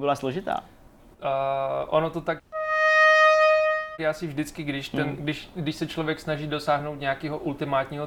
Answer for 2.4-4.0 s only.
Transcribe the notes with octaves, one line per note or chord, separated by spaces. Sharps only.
D#5